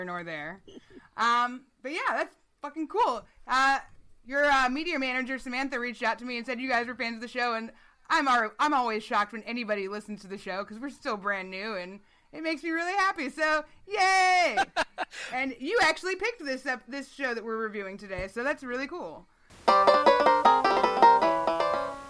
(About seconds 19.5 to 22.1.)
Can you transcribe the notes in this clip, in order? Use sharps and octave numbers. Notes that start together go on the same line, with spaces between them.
G3 C5 D5
C5 D5
D4
B4 C#5
D4
A#4 C5
C4 G#4 A#4
G4 A4
G3
C5
A4 B4
C4
A#4 C5
E3 B4 C#5
E3
C5 D5
C#4